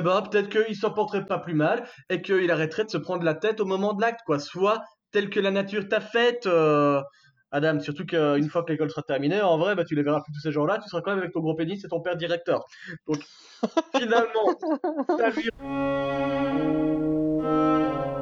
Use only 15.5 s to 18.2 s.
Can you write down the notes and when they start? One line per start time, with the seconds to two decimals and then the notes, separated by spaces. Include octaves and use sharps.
15.62 C#3 C#4
16.51 D#3
16.97 D#3
17.41 D#3 C4
17.86 C#3